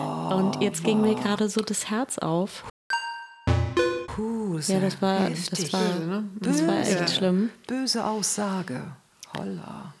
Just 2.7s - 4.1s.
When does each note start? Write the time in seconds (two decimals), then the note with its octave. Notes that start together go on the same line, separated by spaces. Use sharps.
2.90 A#5 G6
3.47 F2 A#2
3.77 F4 B4